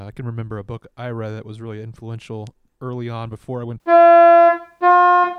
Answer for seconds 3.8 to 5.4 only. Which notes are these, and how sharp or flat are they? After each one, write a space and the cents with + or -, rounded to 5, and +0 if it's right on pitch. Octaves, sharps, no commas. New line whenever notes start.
F4 -45
F4 +35